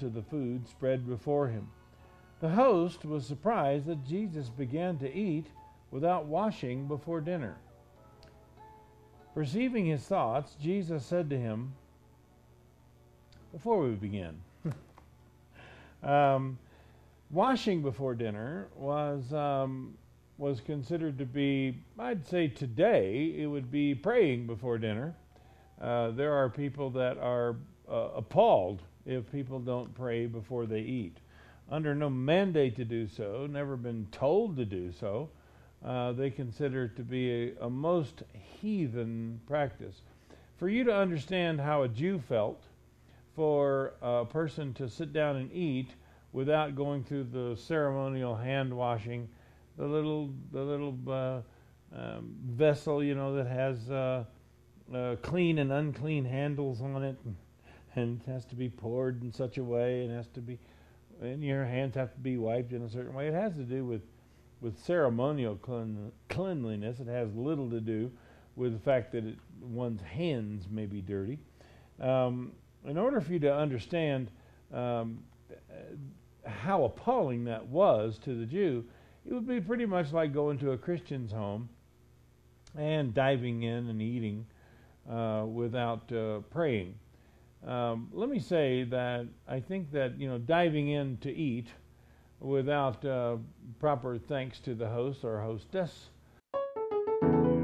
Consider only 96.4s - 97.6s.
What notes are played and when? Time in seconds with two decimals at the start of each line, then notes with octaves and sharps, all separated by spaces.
96.54 C#5
96.76 A4
96.91 G#4
97.07 A4
97.22 E2 C#3 E3 A4
97.33 A4
97.44 B4